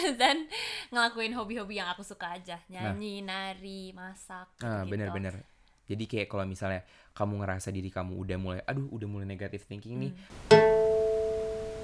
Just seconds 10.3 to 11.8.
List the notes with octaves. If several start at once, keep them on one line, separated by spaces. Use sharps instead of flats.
A3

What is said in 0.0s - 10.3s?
dan ngelakuin hobi-hobi yang aku suka aja nyanyi nari masak Ah gitu-gitu. bener-bener. Jadi kayak kalau misalnya kamu ngerasa diri kamu udah mulai, aduh udah mulai negative thinking nih,